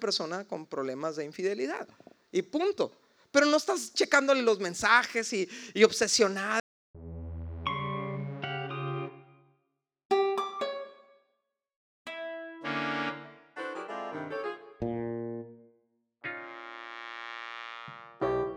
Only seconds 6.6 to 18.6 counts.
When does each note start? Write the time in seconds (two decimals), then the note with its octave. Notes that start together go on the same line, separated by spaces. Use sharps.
6.95 E2
7.67 C#3 G3 C6 C#6
8.44 G4 F5 F#5
8.70 F4 G4 D#6
10.11 G4
10.38 D6
10.61 C#5
12.07 E4
12.63 D3 A#3 C#4
13.57 D4 E4 F#4 A4 B4 C5
13.75 F#3 E4 G4 G#4 A#4 D5
13.89 G#3 C4 E4 F4 A4 D5
14.12 G2 C3 D#3
14.31 G4 A4 C#5
14.43 F4 G#4
14.82 A#2
16.24 A#2 C#4 D#4 F4
18.21 B1 B2 E4 G4 C#5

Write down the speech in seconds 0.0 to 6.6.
persona con problemas de infidelidad. Y punto. Pero no estás checándole los mensajes y, obsesionada,